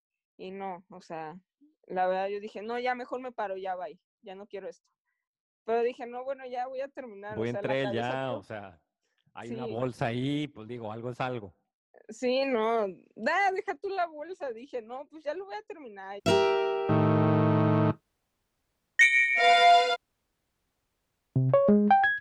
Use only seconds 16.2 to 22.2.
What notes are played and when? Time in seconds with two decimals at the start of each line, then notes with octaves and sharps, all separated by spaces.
16.26 G4 A#4 E5
16.89 A2 D#3
18.99 A#6 C#7 D7
19.40 B4 F5
21.36 C3
21.54 C#5
21.69 G#3
21.91 G5
22.04 G#6